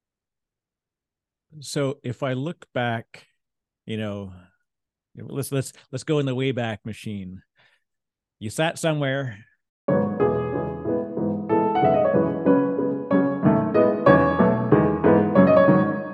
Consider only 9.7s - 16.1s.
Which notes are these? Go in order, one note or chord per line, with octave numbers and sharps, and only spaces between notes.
G#2 D#3 F#3 B3 C#5
E2 B2 G#3 G#4
E2 C#3 G#3 C#4
A2 G#3 B3
G#2 E3 B3
A2 E3 G#3 B3 A4
F#5
F#2 D#3 G#3 B3 E5
D#5
C#5
F#2 E3 G#3 C#4 B4
C#3 F#3 C#4 B4
C#3 G#3 B3
C#3 F#3 C#4 C#5
F#2 D#3 A3
A2 G#3 B3 D#5
E2 D#3 F#3 C#4 C#5
B2 F#3 A3
E2 D#3 G#3
G#2 E3 G#3 B3
F#2 C#3 F#3 C#5
D#5
C#5
G#2 D#3 F#3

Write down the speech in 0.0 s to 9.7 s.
so if I look back, you know, let's let's let's go in the wayback machine. You sat somewhere,